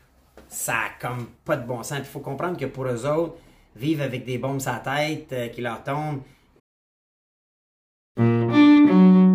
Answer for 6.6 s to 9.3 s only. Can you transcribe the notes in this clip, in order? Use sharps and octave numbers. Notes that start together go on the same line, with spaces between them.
A#2
D4
F#3